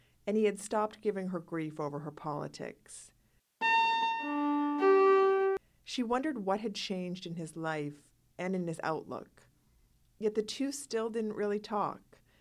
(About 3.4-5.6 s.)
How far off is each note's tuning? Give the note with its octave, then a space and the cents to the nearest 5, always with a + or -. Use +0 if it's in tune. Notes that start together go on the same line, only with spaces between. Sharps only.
A#5 -40
D4 -10
G4 -25